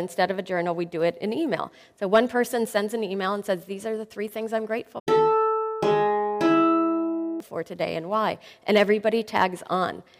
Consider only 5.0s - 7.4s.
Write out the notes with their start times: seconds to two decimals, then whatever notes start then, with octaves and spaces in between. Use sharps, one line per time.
5.08 A4
5.82 G#3
6.41 E4